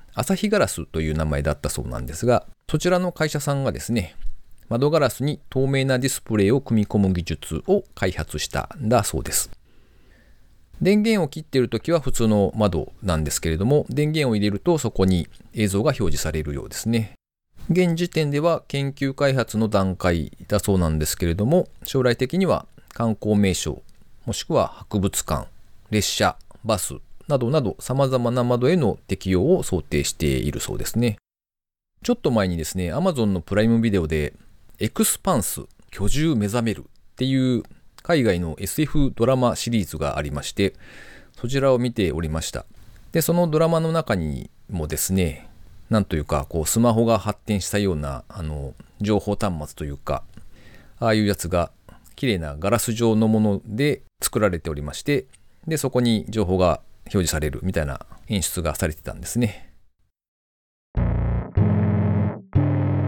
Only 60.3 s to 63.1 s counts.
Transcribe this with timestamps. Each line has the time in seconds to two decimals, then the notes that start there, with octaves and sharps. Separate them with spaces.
60.97 A#1 F2
61.57 G2 A#2 E3 G#3
62.55 G2 C#3 D4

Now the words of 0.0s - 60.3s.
朝日ガラスという名前だったそうなんですが、そちらの会社さんがですね、窓ガラスに透明なディスプレイを組み込む技術を開発したんだそうです。電源を切っているときは普通の窓なんですけれども、電源を入れるとそこに映像が表示されるようですね。現時点では研究開発の段階だそうなんですけれども、将来的には観光名所、もしくは博物館、列車、バス、などなど様々な窓への適用を想定しているそうですね。ちょっと前にですね、Amazon のプライムビデオで、エクスパンス、居住目覚めるっていう 海外の SF ドラマシリーズがありまして、そちらを見ておりました。で、そのドラマの中にもですね、なんというか、こう、スマホが発展したような、あの、情報端末というか、ああいうやつが、綺麗なガラス状のもので作られておりまして、で、そこに情報が表示されるみたいな演出がされてたんですね。